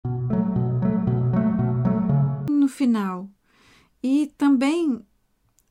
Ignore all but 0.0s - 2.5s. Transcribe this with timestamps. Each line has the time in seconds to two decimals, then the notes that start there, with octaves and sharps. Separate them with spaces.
0.05 B2
0.30 F#3 A3
0.56 B2
0.82 F#3 A3
1.07 B2
1.33 F#3 A3
1.59 B2
1.85 F#3 A3
2.09 C#3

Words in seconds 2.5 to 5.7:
no final. E também